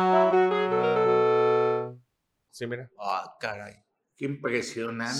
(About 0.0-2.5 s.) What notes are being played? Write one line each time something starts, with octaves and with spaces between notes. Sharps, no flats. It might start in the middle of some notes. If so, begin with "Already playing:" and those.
Already playing: F#3
E4
F#3 F#4
G#4
B2 A4
A#4
A4
B2